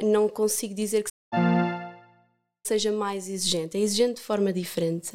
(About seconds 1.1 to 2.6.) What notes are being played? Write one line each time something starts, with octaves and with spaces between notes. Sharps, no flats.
A#2 F3 F5 A5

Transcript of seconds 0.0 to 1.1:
não consigo dizer que